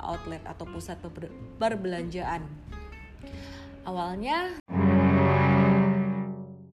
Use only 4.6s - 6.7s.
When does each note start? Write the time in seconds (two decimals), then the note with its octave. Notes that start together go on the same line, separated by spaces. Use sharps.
4.72 F#2 C#3 F#3 G3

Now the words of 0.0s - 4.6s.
outlet atau pusat perbelanjaan. Awalnya